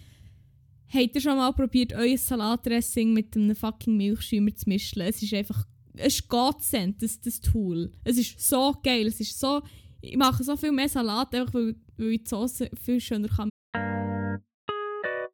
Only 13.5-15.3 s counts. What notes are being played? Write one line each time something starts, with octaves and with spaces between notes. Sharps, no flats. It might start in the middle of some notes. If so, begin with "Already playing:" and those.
G2 A#3
G#4
F#4 B4 D5 D#5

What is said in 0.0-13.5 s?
Habt ihr schon mal probiert, euer Salatdressing mit einem fucking Milchschäumer zu mischen? Es ist einfach, es ist Godsend, das, das Tool. Es ist so geil, es ist so, ich mache so viel mehr Salat, einfach weil, weil ich die Sauce viel schöner kann